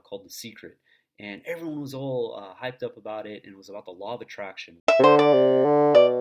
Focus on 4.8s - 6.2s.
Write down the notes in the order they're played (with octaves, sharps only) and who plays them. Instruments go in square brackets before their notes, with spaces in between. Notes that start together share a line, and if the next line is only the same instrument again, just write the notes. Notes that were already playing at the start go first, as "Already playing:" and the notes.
[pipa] E5
[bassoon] C3
[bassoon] D3 [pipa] C5
[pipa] D5
[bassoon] C3
D3
[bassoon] B2 [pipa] D5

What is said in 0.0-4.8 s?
called The Secret. And everyone was all uh, hyped up about it, and it was about the law of attraction.